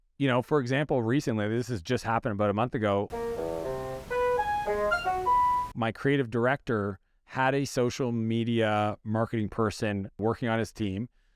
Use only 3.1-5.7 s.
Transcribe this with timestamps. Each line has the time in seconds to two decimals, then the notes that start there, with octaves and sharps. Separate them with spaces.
3.13 A#3
3.36 E2
3.64 C3
4.11 B4
4.38 G#5
4.66 G#3
4.91 F6
5.05 F#4
5.26 B5